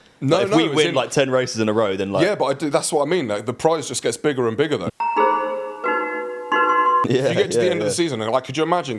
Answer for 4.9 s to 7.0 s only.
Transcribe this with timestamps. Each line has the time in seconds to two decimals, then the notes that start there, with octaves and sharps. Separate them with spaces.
5.00 A#5
5.16 D#4 G#4 C5 B5
5.84 D#4 F#4 B4
6.52 D#4 F#4 B4 C6
6.69 C6
6.86 C6